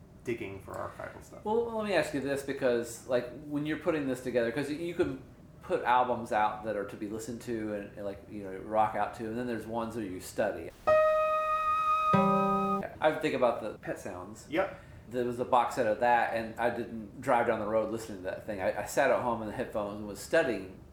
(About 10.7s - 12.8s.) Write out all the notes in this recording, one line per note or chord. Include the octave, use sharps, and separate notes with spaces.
D#5 D#6
G3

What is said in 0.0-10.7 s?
digging for archival stuff. Well, let me ask you this because, like, when you're putting this together, because you can put albums out that are to be listened to and, and, like you know rock out to, and then there's ones that you study.